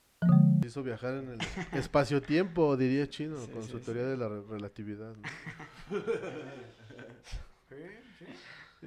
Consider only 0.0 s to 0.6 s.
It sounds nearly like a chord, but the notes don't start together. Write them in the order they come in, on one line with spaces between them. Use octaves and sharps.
F3 A#3 D3 G#3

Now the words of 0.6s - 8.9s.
hizo viajar en el espacio-tiempo, diría Chino, Sí, con sí, su sí. teoría de la re- relatividad. ¿no? Sí,